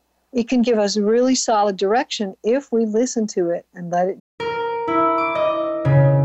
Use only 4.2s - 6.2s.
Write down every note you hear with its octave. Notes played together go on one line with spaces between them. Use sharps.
A#4
E4
D6
D#5
C#3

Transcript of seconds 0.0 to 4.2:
It can give us really solid direction if we listen to it and let it